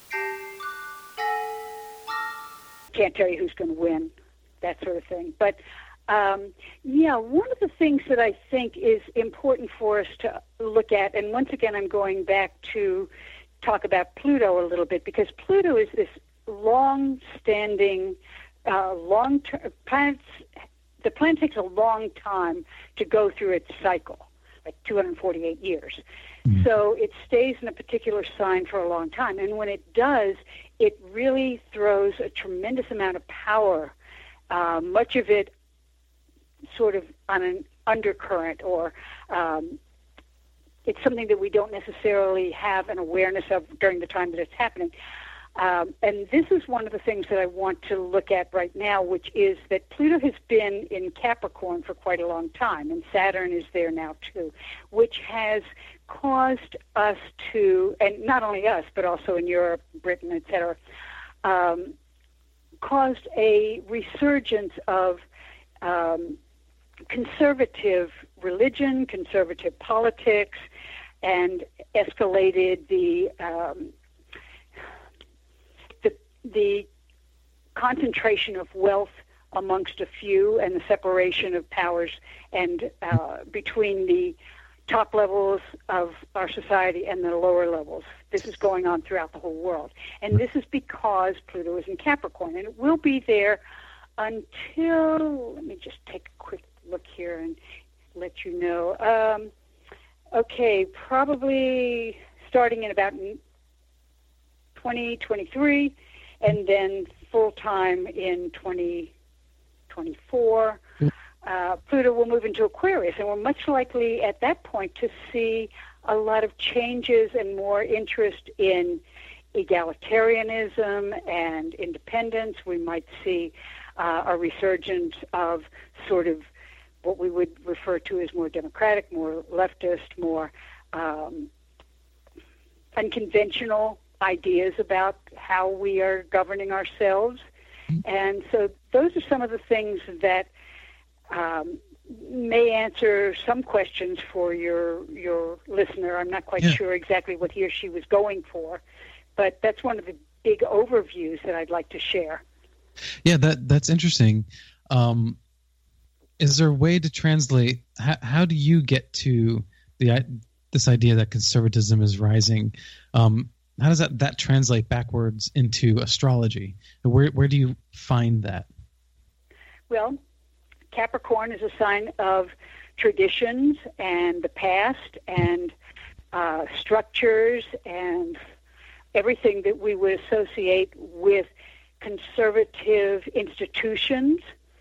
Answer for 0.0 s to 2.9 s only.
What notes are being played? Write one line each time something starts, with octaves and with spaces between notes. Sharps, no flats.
G4 A5 G6 A#6 C7 D7
D6 F#6
A4 F#5 G#5 E6 A#6 B6
A5 D6 E6 F6 A#6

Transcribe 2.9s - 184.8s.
can't tell you who's going to win, that sort of thing. But um, yeah, one of the things that I think is important for us to look at, and once again, I'm going back to talk about Pluto a little bit because Pluto is this long-standing, uh, long-term planets. The planet takes a long time to go through its cycle, like 248 years. So it stays in a particular sign for a long time. And when it does, it really throws a tremendous amount of power, uh, much of it sort of on an undercurrent or um, it's something that we don't necessarily have an awareness of during the time that it's happening. Um, and this is one of the things that I want to look at right now, which is that Pluto has been in Capricorn for quite a long time, and Saturn is there now too, which has caused us to, and not only us, but also in Europe, Britain, etc., um, caused a resurgence of um, conservative religion, conservative politics, and escalated the um, the the concentration of wealth amongst a few and the separation of powers and uh, between the top levels of our society and the lower levels. This is going on throughout the whole world. And this is because Pluto is in Capricorn. And it will be there until, let me just take a quick look here and let you know. Um, okay, probably starting in about 2023 and then full time in 2024. Uh, Pluto will move into Aquarius, and we're much likely at that point to see a lot of changes and more interest in egalitarianism and independence. We might see uh, a resurgence of sort of what we would refer to as more democratic, more leftist, more um, unconventional ideas about how we are governing ourselves. And so those are some of the things that um, may answer some questions for your your listener. I'm not quite yeah. sure exactly what he or she was going for, but that's one of the big overviews that I'd like to share. Yeah, that that's interesting. Um, is there a way to translate? How, how do you get to the this idea that conservatism is rising? Um, how does that that translate backwards into astrology? Where where do you find that? Well, Capricorn is a sign of traditions and the past and uh, structures and everything that we would associate with conservative institutions